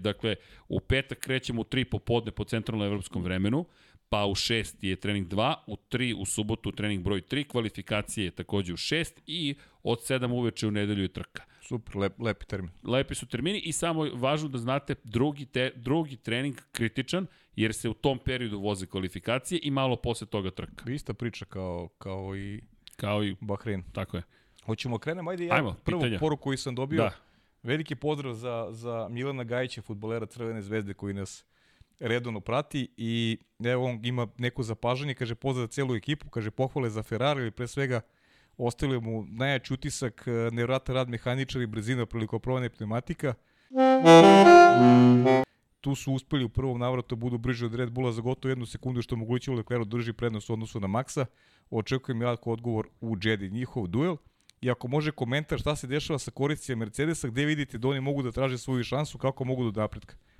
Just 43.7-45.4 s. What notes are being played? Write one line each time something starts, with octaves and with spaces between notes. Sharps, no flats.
C4
E3
G3
F4
B2
C3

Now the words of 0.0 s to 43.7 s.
dakle, u petak krećemo u 3 popodne po centralnom evropskom vremenu, pa u 6 je trening 2, u 3 u subotu trening broj 3, kvalifikacije je takođe u 6 i od 7 uveče u nedelju je trka. Super, lep, lepi termin. Lepi su termini i samo važno da znate drugi, te, drugi trening kritičan, jer se u tom periodu voze kvalifikacije i malo posle toga trka. Ista priča kao, kao i Kao i, Bahrein. tako je. Hoćemo krenemo, ajde ja Ajmo, prvu pitanja. poruku koju sam dobio. Da. Veliki pozdrav za, za Milana Gajića, futbolera Crvene zvezde koji nas redovno prati i evo on ima neko zapažanje, kaže pozdrav za celu ekipu, kaže pohvale za Ferrari ili pre svega ostavili mu najjači utisak, e, nevratan rad mehaničara i brzina priliko promene pneumatika.